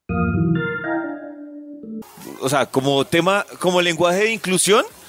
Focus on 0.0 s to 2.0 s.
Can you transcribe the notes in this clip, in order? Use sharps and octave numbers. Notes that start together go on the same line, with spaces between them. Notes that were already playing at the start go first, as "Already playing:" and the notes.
E2 G2 F3 A#3 F5 D#6
C3 D#3 E3 F#3
A#4 C6 F6 A6
E4 D#5 F5 G5 G#5 A#5
D4
A3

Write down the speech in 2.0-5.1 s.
o sea, como tema, como lenguaje de inclusión,